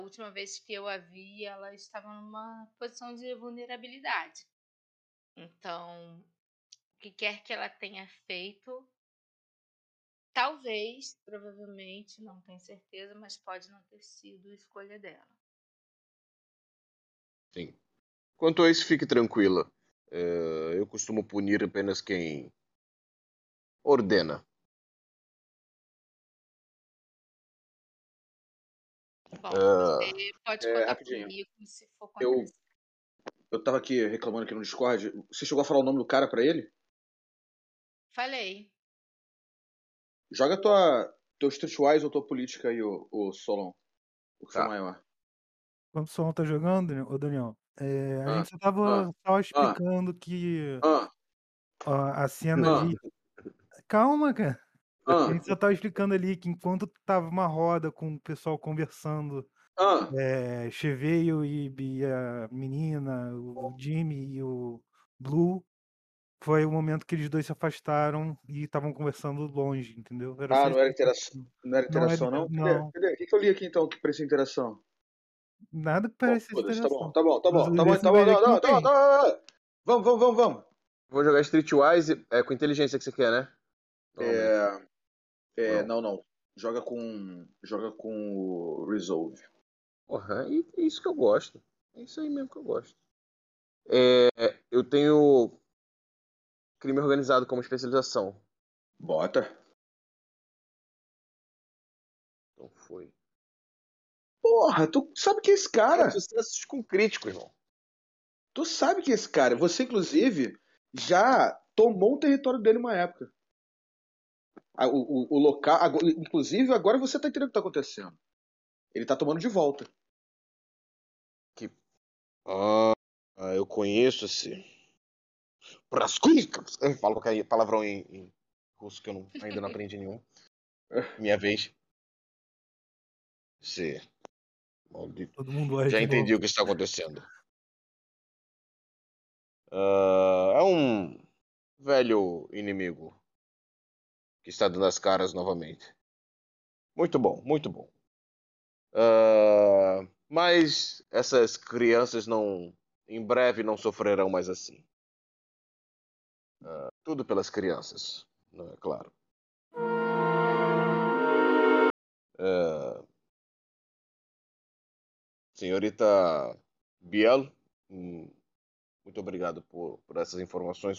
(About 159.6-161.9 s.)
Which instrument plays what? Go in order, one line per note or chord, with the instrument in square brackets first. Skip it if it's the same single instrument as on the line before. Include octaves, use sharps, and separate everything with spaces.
[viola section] E3 A3 C4 F4 [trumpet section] A#4
[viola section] C4 D#4 F#4 A4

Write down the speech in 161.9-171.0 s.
Ah, senhorita Biel, hum, muito obrigado por, por essas informações.